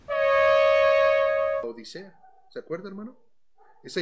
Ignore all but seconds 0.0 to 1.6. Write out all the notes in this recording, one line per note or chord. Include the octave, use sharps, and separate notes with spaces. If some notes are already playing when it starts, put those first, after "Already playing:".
C#5 D#5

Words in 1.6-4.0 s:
Odisea. ¿Se acuerda, hermano? Esa